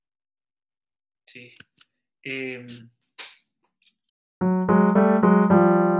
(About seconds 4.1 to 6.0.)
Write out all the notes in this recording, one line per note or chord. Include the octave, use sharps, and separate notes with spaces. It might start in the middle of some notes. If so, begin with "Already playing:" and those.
F#3
F#3 G#3
G3 A3
F#3 G#3
F3 G3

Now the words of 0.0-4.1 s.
Sí. Em,